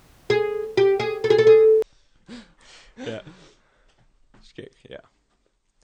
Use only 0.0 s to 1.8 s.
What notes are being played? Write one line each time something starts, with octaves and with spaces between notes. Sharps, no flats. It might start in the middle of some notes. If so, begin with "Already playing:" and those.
G#4
G4
G#4
A4
G#4
A4
G#4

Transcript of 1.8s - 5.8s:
Ja. Skek, ja.